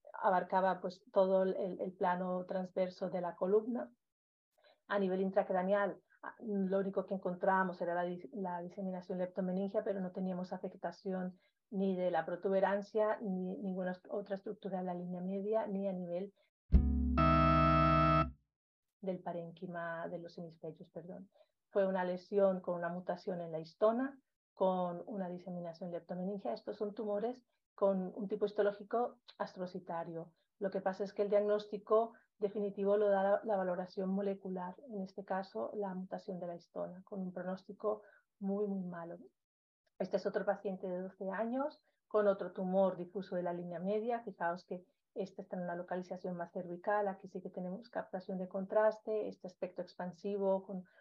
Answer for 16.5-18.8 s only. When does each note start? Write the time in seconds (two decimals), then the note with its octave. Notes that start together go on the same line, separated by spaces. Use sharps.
16.72 C#2 B3
17.18 D#3 E5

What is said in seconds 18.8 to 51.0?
del parénquima de los hemisferios. Perdón. Fue una lesión con una mutación en la histona, con una diseminación leptomeningia. Estos son tumores con un tipo histológico astrocitario. Lo que pasa es que el diagnóstico definitivo lo da la valoración molecular, en este caso la mutación de la histona, con un pronóstico muy, muy malo. Este es otro paciente de 12 años con otro tumor difuso de la línea media. Fijaos que este está en una localización más cervical, aquí sí que tenemos captación de contraste, este aspecto expansivo con